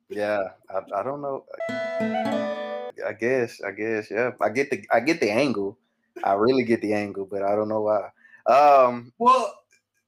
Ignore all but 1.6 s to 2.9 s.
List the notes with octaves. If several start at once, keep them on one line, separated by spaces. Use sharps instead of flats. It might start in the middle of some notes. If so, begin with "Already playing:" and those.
Already playing: E5
B3
A3
F#5
C#4 E5
B3 D5
D5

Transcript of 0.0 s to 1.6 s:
I, I don't know.